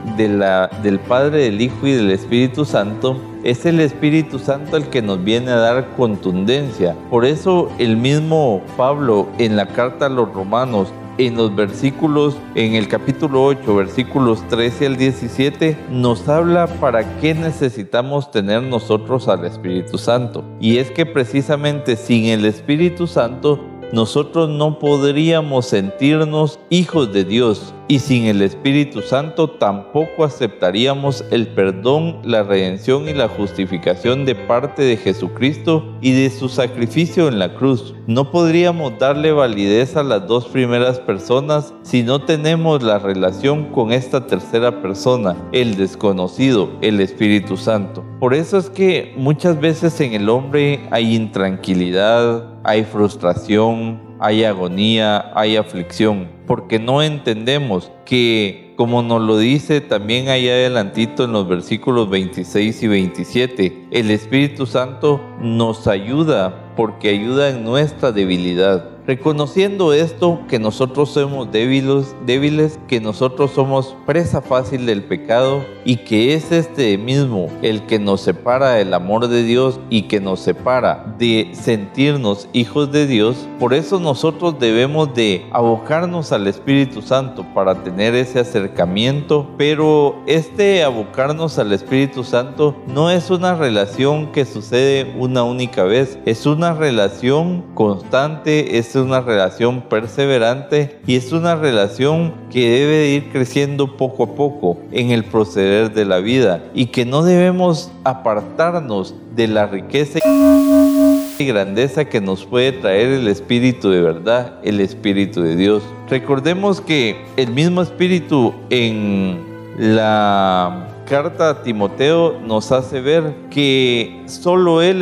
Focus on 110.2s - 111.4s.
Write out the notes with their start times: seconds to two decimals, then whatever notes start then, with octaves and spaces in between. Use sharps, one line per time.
110.21 C#4 D#5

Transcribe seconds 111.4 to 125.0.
y grandeza que nos puede traer el Espíritu de verdad, el Espíritu de Dios. Recordemos que el mismo Espíritu en la carta a Timoteo nos hace ver que solo Él